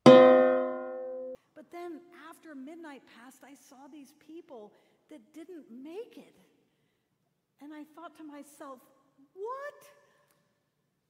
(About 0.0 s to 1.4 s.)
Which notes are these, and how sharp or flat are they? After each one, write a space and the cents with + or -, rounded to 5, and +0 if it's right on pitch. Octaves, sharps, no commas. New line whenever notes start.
C4 -30 F4 +30 D#5 +0